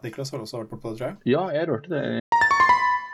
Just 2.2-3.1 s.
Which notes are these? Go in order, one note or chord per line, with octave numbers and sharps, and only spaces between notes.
A#5
A6
C#6
C6
B5